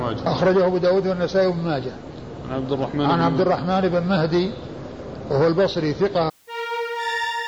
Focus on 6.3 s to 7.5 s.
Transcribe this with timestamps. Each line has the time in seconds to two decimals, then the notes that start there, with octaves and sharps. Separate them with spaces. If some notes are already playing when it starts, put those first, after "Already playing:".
6.46 A#4
6.93 A#5 A6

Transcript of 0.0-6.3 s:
ماجه. أخرجه أبو داود والنسائي بن ماجه. عن عبد الرحمن عن عبد الرحمن بن مهدي وهو البصري ثقة